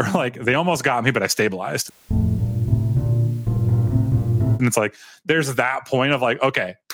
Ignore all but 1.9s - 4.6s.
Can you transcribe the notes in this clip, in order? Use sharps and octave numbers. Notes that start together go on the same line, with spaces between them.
F2 A2
G2 A#2
A2 C3
A#2 D3
G2 A#2
G2 A#2
A2 C3
G2 A#2
A2 C3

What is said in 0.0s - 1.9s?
Or like they almost got me, but I stabilized.